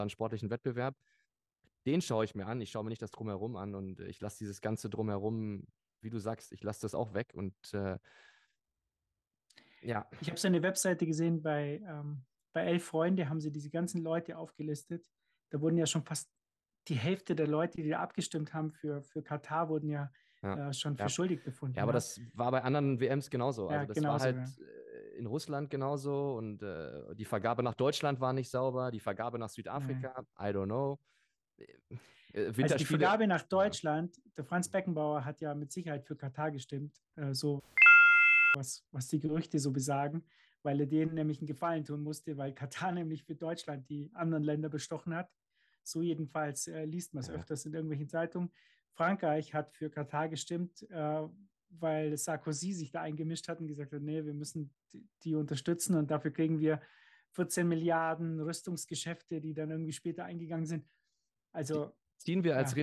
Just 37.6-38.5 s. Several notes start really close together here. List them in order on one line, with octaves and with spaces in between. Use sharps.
C7 E7 F6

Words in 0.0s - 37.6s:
einen sportlichen Wettbewerb den schaue ich mir an. Ich schaue mir nicht das Drumherum an und ich lasse dieses ganze Drumherum, wie du sagst, ich lasse das auch weg. Und äh, ja, Ich habe so eine Webseite gesehen bei, ähm, bei Elf Freunde, haben sie diese ganzen Leute aufgelistet. Da wurden ja schon fast die Hälfte der Leute, die da abgestimmt haben für, für Katar, wurden ja, Ja. äh, schon für Ja. schuldig befunden. ja, aber ne? das war bei anderen WMs genauso. Ja, Also das genauso, war halt äh, in Russland genauso und äh, die Vergabe nach Deutschland war nicht sauber, die Vergabe nach Südafrika, I don't know. Äh, Also die Winterspiele. Vergabe nach Deutschland, der Franz Beckenbauer hat ja mit Sicherheit für Katar gestimmt, äh, so